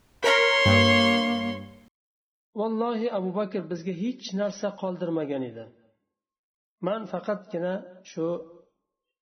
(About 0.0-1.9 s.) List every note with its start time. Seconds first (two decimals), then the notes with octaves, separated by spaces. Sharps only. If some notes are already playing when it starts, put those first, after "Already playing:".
0.23 A#4 C#5 C6 B6
0.66 G2 A#3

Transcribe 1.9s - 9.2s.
والله أبو بكر bizga hech narsa qoldirmagan edi man faqatgina shu